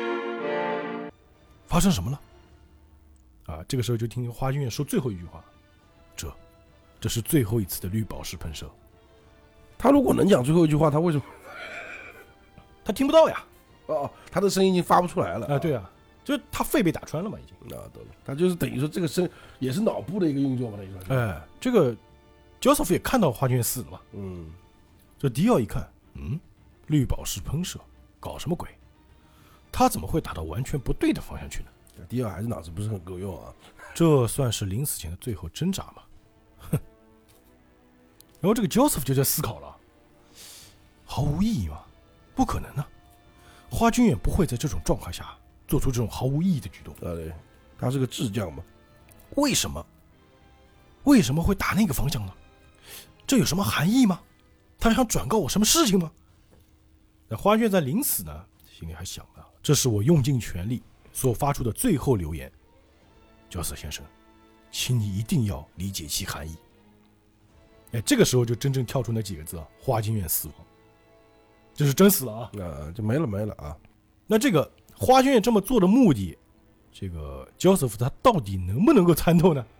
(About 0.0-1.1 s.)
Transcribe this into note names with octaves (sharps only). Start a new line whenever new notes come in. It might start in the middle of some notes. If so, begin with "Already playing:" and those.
Already playing: A#3 C#4 F4 A#4
D3 F3 A#3 D4 G4